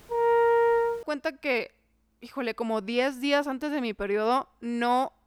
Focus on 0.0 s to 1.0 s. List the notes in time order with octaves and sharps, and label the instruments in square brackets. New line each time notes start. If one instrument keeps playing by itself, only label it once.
[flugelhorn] A#4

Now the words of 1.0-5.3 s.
cuenta que, híjole, como 10 días antes de mi periodo, no